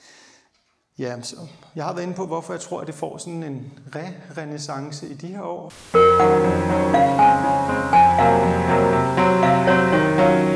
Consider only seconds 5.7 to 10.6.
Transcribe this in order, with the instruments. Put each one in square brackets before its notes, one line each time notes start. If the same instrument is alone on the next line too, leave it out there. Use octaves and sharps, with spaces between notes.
[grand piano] F2 [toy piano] A#4
[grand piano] D#3 F#3 C#4 [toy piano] F#5
[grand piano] F2
D#3 F#3 C#4
[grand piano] C#3 [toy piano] F5
[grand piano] G#3 C4 [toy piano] G#5
[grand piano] C#3
G#3 C4
[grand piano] F2 [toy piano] G#5
[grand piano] C3 F#3 A#3 [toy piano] F5
[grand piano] F2
C3 F#3 A#3
C3
F#3 C4
[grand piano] C3 [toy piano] F5
[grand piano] F#3 C4 [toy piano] C#5
[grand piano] D#3 [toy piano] C#5
[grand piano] F#3 C#4 F4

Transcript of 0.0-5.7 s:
Ja, så jeg har været inde på, hvorfor jeg tror, at det får sådan en re-renaissance i de her år.